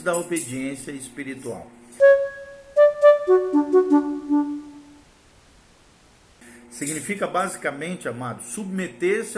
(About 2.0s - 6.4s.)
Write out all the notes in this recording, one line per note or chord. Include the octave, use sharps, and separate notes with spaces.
C#5
D5
D5
F#4
D4
F#4
D4
D4